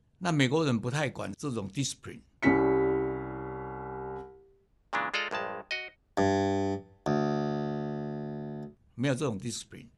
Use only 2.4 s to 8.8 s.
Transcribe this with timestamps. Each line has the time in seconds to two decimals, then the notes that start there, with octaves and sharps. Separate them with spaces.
2.43 C2 G3 C#4 E4 B6 C#7
4.93 A#2 C#3 E3 G#3 D4
5.14 G#3 F4 A4 D5 D#5 A#5
5.31 A#1 G2 G#3 A5
5.71 F#4 D#5
6.18 G2
7.06 D2